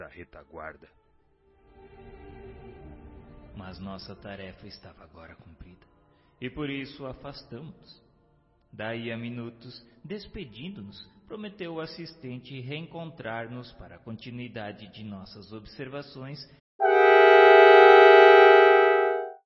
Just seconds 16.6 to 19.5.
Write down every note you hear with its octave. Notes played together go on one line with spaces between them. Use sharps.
G4 G#4 A#4 E5 F#5 G5